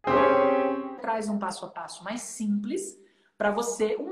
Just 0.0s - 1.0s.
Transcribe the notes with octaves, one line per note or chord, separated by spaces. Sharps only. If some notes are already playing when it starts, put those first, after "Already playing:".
C4 C#4 G4 G#4 C#5